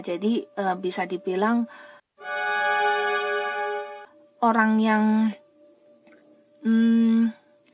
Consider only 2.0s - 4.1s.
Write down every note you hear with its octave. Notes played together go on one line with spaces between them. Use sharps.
G#4 D5 F#5 G#5